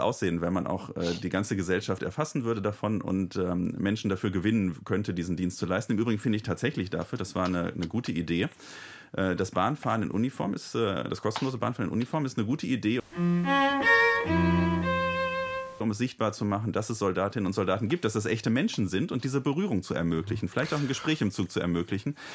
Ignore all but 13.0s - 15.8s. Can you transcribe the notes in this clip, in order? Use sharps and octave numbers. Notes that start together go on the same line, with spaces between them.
F3
C#4
A#4 C#5
F2 E4
C5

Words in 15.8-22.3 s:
um es sichtbar zu machen, dass es Soldatinnen und Soldaten gibt, dass das echte Menschen sind und diese Berührung zu ermöglichen, vielleicht auch ein Gespräch im Zug zu ermöglichen.